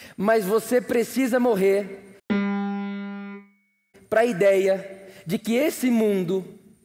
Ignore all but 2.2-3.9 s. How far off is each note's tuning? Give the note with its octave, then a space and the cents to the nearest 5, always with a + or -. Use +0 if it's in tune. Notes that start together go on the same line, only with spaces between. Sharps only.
G3 +35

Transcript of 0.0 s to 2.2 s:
Mas você precisa morrer